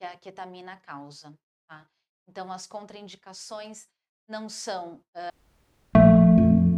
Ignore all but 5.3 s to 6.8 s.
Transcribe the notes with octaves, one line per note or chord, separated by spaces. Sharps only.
A#1 A3
F2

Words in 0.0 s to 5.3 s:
a ketamina causa. Tá? Então, as contraindicações não são